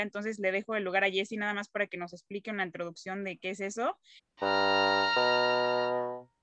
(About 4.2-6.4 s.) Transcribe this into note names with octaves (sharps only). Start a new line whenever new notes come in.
G2 A#5 F6
B2